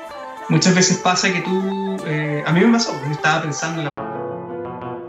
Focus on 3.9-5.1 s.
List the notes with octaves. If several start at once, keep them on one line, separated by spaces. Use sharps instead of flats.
A2 C#3 F3
B3 F4 B4
F3
B3 F4 B4
B2 F3
B2 B3 F4 B4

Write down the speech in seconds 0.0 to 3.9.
Muchas veces pasa que tú, eh, a mí me pasó, yo estaba pensando en la